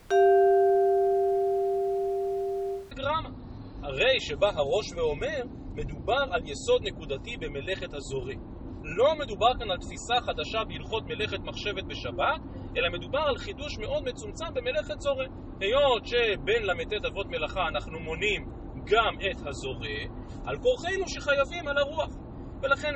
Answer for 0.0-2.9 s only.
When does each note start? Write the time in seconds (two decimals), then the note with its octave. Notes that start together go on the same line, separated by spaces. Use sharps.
0.11 G4 F5